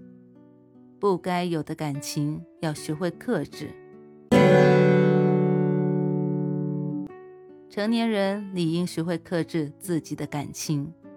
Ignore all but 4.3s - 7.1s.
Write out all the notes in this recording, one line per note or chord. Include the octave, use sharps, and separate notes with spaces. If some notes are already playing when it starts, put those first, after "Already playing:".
D3 F#3 G3 B3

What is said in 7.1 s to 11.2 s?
成年人理应学会克制自己的感情，